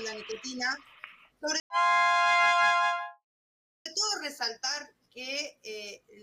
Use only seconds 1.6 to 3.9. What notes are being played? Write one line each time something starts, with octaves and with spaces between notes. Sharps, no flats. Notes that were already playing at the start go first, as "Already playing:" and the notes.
F5 G#5 C6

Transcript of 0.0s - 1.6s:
la nicotina, sobre